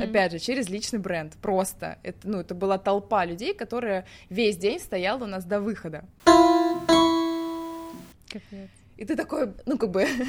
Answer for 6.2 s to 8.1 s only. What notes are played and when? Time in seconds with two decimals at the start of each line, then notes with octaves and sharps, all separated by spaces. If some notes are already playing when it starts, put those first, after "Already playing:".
6.27 E4 F4
6.89 E4 C#6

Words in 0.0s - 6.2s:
Опять же, через личный бренд. Просто. Это, ну, это была толпа людей, которая весь день стояла у нас до выхода.